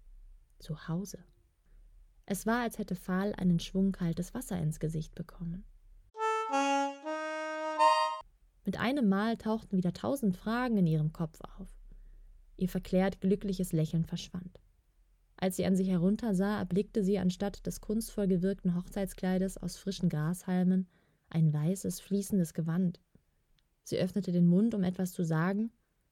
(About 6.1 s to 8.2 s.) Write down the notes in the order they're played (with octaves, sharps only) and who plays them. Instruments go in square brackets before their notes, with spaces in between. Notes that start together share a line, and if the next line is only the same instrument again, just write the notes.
[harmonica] A4
C#4
D#4
D#5 A#5 C6